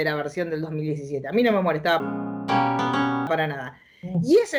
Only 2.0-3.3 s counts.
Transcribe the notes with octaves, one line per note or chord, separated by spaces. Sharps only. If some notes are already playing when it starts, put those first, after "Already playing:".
Already playing: A#2 F3 G#3 B3 C#4
B2 G3 A#3 C#4
B3
C#4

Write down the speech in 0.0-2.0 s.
la versión del 2017. A mí no me molestaba